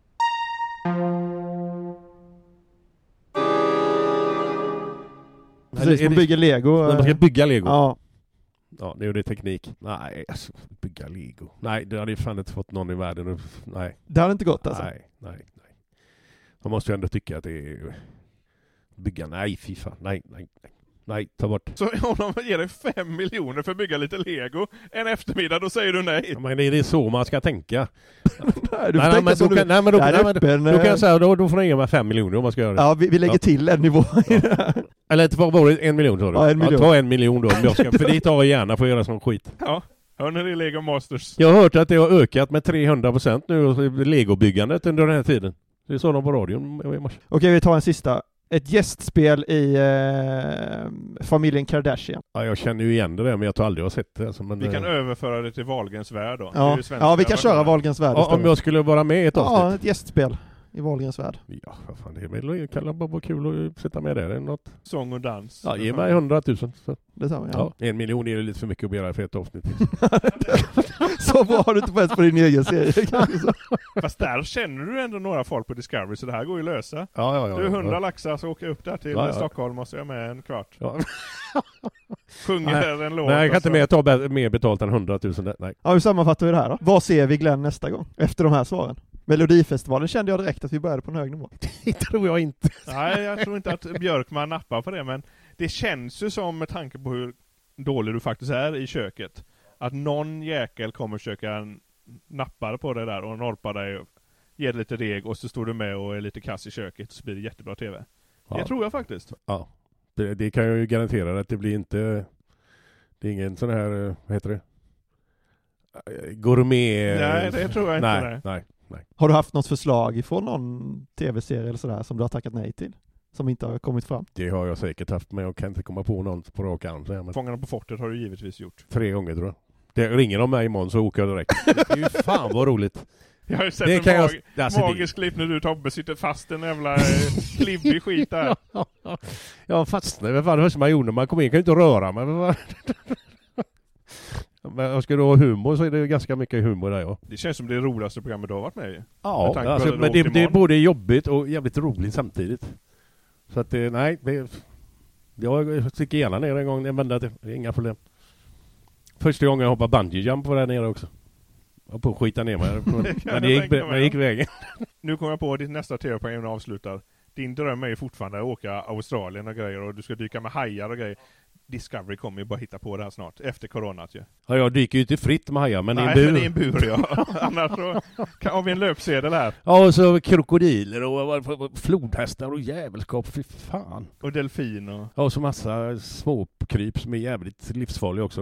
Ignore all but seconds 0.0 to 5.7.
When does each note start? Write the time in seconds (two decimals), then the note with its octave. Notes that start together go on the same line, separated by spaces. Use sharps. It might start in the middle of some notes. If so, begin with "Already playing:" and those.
0.20 A#5
0.85 F3
3.36 C#3 E3 G#3 D4 G4 G#4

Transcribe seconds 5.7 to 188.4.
precis, Eller man det- bygger Lego. När man eh, ska bygga lego? Ja, Ja, det är det teknik. Nej, alltså bygga lego. Nej, det hade ju fan inte fått någon i världen. Nej. det hade inte gått alltså. Nej, nej, nej. Man måste ju ändå tycka att det är... Bygga, nej fy fan. Nej, nej, nej. Nej, ta bort. Så om de ger dig fem miljoner för att bygga lite lego en eftermiddag, då säger du nej. Ja, Men det är så man ska tänka. Nej, du får nej, men då du kan, nej, men då, Det här är nej, men, öppen, då kan eh, jag säga, då, då får de ge mig fem miljoner om man ska göra det. Ja, vi, vi lägger Ja. till en nivå. Eller vad var det? En miljon sa du? Ja, en miljon. ta en miljon då om jag ska, för det tar jag gärna för att göra sån skit. Ja, hör ni det Lego Masters? Jag har hört att det har ökat med 300% nu, legobyggandet under den här tiden. Det sa de på radion i morse. Okej, vi tar en sista. Ett gästspel i eh, familjen Kardashian. Ja, jag känner ju igen det där, men jag tror aldrig jag har sett det. Alltså, men, Vi kan eh, överföra det till Wahlgrens värld då. Ja, ja vi kan köra. Wahlgrens värld ja, om jag skulle vara med i ett Ja, avsnitt? ett gästspel i Wahlgrens värld. Ja, vad fan, det är väl, kan det bara vara kul att sitta med där eller något. Sång och dans. Ja, ge mig hundratusen. Detsamma, ja. Ja, en miljon är det lite för mycket att begära för ett avsnitt. Så bra har du inte på ens på din egen serie. Fast där känner du ändå några folk på Discovery, så det här går ju att lösa. Ja, ja, ja. Du är ja. 100 laxar, så åker jag upp där till Ja, ja. Stockholm och så är jag med en kvart. Ja. Sjunger Nej, en låt. Nej, jag kan inte mer ta mer betalt än hundratusen. Nej. Ja, hur sammanfattar vi det här då? Vad ser vi Glenn nästa gång? Efter de här svaren? Melodifestivalen kände jag direkt att vi började på en hög nivå. Det tror jag inte. Nej, jag tror inte att Björkman nappar på det, men det känns ju som med tanke på hur dålig du faktiskt är i köket, att någon jäkel kommer försöka nappa på det där och norpa dig och ge dig lite deg och så står du med och är lite kass i köket och så blir det jättebra TV. Ja. Det tror jag faktiskt. Ja. Det, det kan jag ju garantera att det blir inte... Det är ingen sån här, eh, vad heter det? Eh, Gourmet... Nej, det tror jag inte, Nej, nej. nej, nej. Har du haft något förslag ifrån någon tv-serie eller sådär som du har tackat nej till? Som inte har kommit fram? Det har jag säkert haft, men jag kan inte komma på någon på rak arm. jag, Men Fångarna på fortet har du givetvis gjort. tre gånger tror jag. Det ringer de mig imorgon så åker jag direkt. Det är ju fan vad roligt. Jag har ju sett Det en kan jag- mag- alltså det- magisk klipp när du Tobbe sitter fast i en jävla eh, klibbig skit där. Jag fastnade. Vad fan det första man gjorde när man kom in kan ju inte röra mig. Men ska du ha humor så är det ganska mycket humor där ja. Det känns som det roligaste programmet du har varit med i. Med Ja, på alltså, men det, det är både jobbigt och jävligt roligt samtidigt. Så att det, nej, det, jag sticker gärna ner en gång en vända till. Det är inga problem. Första gången jag hoppade bungee jump var där nere också. Jag var på att skita ner mig. Men, det gick, men gick vägen. Nu kommer jag på ditt nästa tv-program när avslutar. Din dröm är ju fortfarande att åka Australien och grejer och du ska dyka med hajar och grejer. Discovery kommer ju bara hitta på det här snart, efter coronat ju. Ja, jag dyker ju inte fritt med hajar men i en Nej, bur. men i en bur ja. Annars så kan, har vi en löpsedel här. Ja, och så krokodiler och flodhästar och jävelskap. Fy fan. Och delfin och... Ja, och så massa småkryp som är jävligt livsfarliga också.